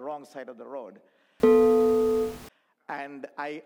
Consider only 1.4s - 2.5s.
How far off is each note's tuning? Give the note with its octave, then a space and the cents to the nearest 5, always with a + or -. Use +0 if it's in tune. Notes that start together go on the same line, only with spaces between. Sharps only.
B3 +0 A4 +0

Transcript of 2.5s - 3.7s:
And I,